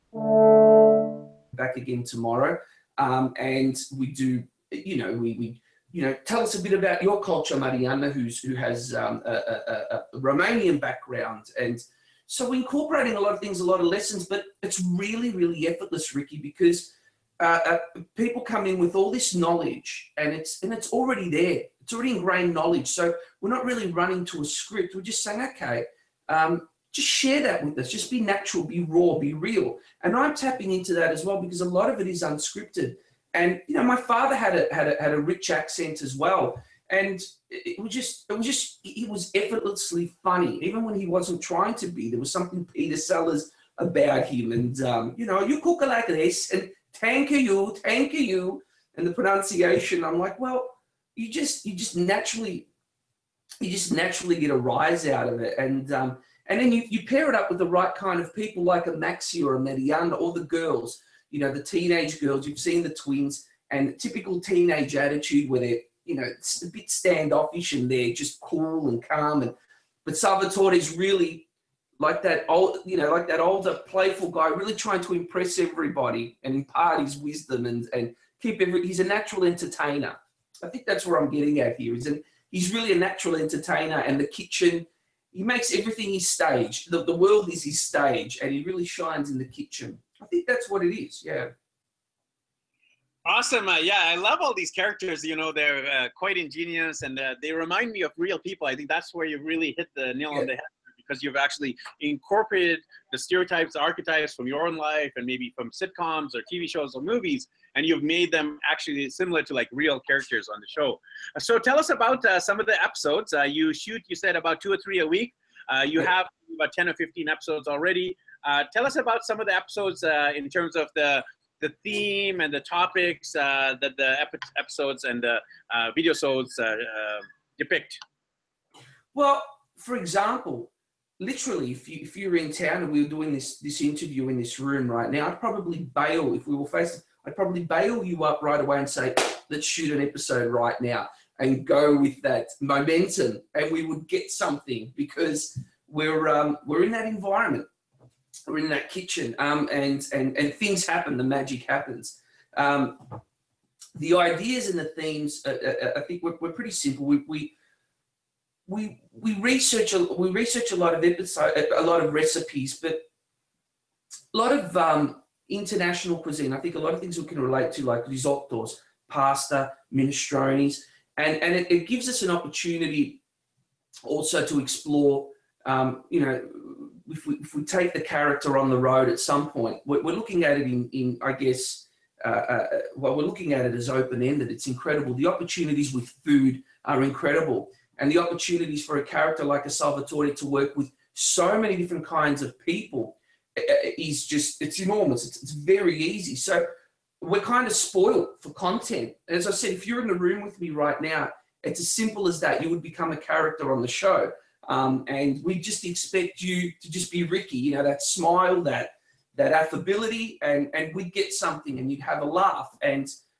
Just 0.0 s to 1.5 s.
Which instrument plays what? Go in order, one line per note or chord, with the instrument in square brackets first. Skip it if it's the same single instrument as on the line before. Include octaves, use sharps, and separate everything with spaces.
[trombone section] D3 A3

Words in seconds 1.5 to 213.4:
back again tomorrow. Um, and we do, you know, we, we, you know, tell us a bit about your culture, Mariana, who's who has um, a, a, a, Romanian background, and so we're incorporating a lot of things, a lot of lessons, but it's really, really effortless, Ricky, because uh, uh, people come in with all this knowledge, and it's and it's already there. It's already ingrained knowledge. So we're not really running to a script. We're just saying, okay, um, just share that with us. Just be natural, be raw, be real. And I'm tapping into that as well because a lot of it is unscripted. And you know, my father had a had a had a rich accent as well, and it was just it was just he was effortlessly funny, even when he wasn't trying to be. There was something Peter Sellers about him, and um, you know, you cook like this, and thank you, thank you, and the pronunciation. I'm like, well, you just you just naturally you just naturally get a rise out of it. And um, and then you, you pair it up with the right kind of people like a Maxi or a Mariana or the girls, you know, the teenage girls. You've seen the twins and typical teenage attitude where they're, you know, it's a bit standoffish and they're just cool and calm. And but Salvatore is really like that old, you know, like that older, playful guy, really trying to impress everybody and impart his wisdom and and keep every. He's a natural entertainer. I think that's where I'm getting at here. Is an he's really a natural entertainer, and the kitchen, he makes everything his stage. The, the world is his stage, and he really shines in the kitchen. I think that's what it is. Yeah. Awesome. Uh, yeah, I love all these characters. You know, they're uh, quite ingenious and uh, they remind me of real people. I think that's where you really hit the nail yeah. on the head because you've actually incorporated the stereotypes, archetypes from your own life and maybe from sitcoms or TV shows or movies, and you've made them actually similar to like real characters on the show. Uh, so tell us about uh, some of the episodes. Uh, you shoot, you said about two or three a week. Uh, you have about 10 or 15 episodes already. Uh, tell us about some of the episodes uh, in terms of the the theme and the topics that the episodes and the video shows depict. Well, for example, literally, if you if you were in town and we were doing this this interview in this room right now, I'd probably bail if we were facing. I'd probably bail you up right away and say, let's shoot an episode right now and go with that momentum, and we would get something because we're um, we're in that environment, we're in that kitchen, um, and and and things happen. The magic happens. Um, the ideas and the themes, uh, uh, uh I think, we're, we're pretty simple. We, we we we research a, we research a lot of episode, a lot of recipes, but a lot of um, international cuisine. I think a lot of things we can relate to, like risottos, pasta, minestrones, and and it, it gives us an opportunity also to explore. Um, you know, if we, if we take the character on the road at some point, we're, we're looking at it in, in I guess, uh, uh, well, we're looking at it as open ended. It's incredible. The opportunities with food are incredible and the opportunities for a character like a Salvatore to work with so many different kinds of people uh, uh, is just it's enormous. It's, it's very easy. So we're kind of spoiled for content. As I said, if you're in the room with me right now, it's as simple as that. You would become a character on the show. Um, and we just expect you to just be Ricky, you know, that smile, that that affability, and and we'd get something, and you'd have a laugh, and